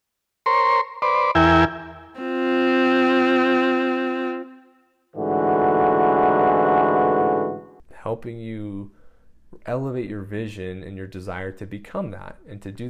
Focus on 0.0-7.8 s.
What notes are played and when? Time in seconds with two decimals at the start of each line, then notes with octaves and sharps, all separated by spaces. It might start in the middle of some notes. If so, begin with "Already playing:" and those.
0.46 A#4 C5 C#5 C6
1.02 B4 C5 D5
1.35 E2 E4 A#4 E5 G5 G#5
2.21 C4 F4
5.16 A1 G#2 D3 E3 F#4